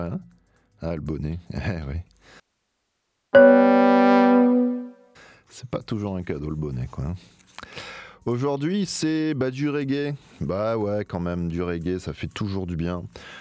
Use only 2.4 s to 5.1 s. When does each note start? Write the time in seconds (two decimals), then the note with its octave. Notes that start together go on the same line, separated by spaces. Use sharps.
3.35 G3 B3 C#5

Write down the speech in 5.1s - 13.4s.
C'est pas toujours un cadeau le bonnet, quoi. Aujourd'hui, c'est bah, du reggae. Bah ouais, quand même, du reggae, ça fait toujours du bien.